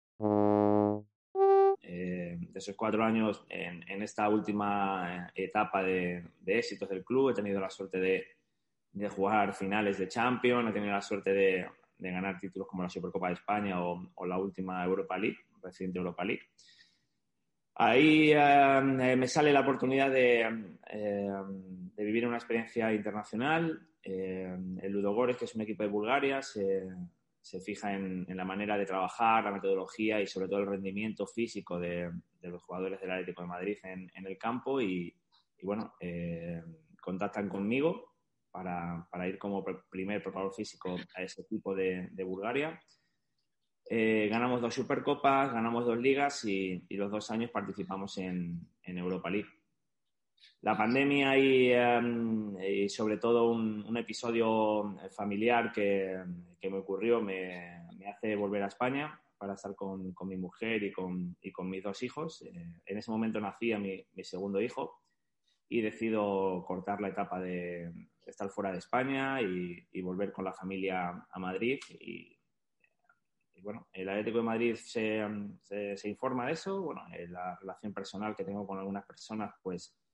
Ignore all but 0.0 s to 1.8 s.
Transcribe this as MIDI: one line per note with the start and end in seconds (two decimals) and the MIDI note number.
0.22 0.94 44
1.36 1.70 67